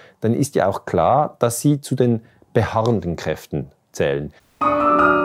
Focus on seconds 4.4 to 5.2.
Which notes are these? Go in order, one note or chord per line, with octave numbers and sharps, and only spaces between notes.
D4 C#6 D#6
D6 E6
F#3
D#6 F6